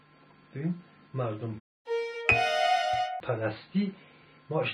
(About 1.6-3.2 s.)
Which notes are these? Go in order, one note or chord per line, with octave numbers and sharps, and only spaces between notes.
A#4
D#5 F5 F#5 D#7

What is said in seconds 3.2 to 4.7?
پرستی ما